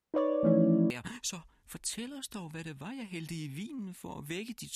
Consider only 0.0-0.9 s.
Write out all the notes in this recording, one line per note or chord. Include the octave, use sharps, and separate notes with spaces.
D#4 B4 C#5 D5
E3 F3 A3 C#4 D#4 E4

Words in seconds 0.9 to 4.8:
Så fortæl os dog, hvad det var, jeg hældte i vinen for at vække dit